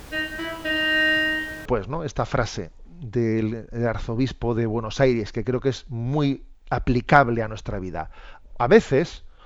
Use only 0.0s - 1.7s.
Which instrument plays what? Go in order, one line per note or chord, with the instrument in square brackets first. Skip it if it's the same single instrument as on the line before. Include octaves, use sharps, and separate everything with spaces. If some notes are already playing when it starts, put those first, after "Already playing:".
[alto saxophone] D#4
E4
D#4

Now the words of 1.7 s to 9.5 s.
pues, ¿no? esta frase del arzobispo de Buenos Aires, que creo que es muy aplicable a nuestra vida. A veces,